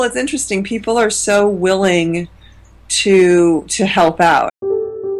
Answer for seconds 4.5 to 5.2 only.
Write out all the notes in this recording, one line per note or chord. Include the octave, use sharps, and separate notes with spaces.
G4
A4
G4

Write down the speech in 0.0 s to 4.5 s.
It's interesting. People are so willing to to help out.